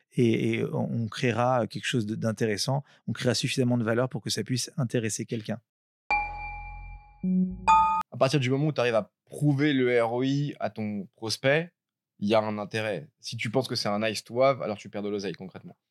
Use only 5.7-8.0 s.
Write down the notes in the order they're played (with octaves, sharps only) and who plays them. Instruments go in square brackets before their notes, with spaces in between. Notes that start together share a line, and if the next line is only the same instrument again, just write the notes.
[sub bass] F1 [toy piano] G#5
[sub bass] F#3
A1
[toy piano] A5 D#6